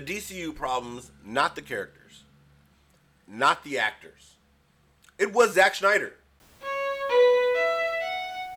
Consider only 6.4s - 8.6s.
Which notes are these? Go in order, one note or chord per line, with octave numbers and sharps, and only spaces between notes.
C#5
B4
E5
F#5